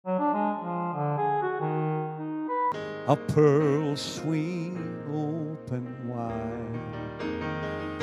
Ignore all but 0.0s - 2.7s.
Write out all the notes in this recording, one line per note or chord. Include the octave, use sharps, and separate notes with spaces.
F#3
D4
G#3
F3
D3
G#4
F#4
D#3
D#4
B4